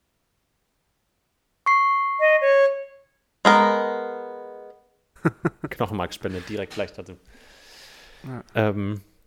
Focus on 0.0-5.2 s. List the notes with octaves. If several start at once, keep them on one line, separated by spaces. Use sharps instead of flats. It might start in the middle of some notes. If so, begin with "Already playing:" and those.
C#6 C7
D#5
C#5
G#3 B3 A#4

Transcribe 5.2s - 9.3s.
Knochenmarkspende direkt gleich dazu. Ja. Ähm,